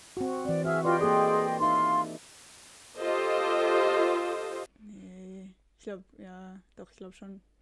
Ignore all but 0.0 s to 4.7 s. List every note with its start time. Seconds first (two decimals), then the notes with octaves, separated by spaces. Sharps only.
0.17 C4 F#4
0.45 E3 C4 D5
0.65 F#4 G#4 E5 F6
0.85 F4 G4 B4 D5 D#5 G5 C6
1.00 A#3 G#4 A4 D5
1.60 D#4 F4 E5 F5 C6
2.99 F4 G4 A4 C5 D#5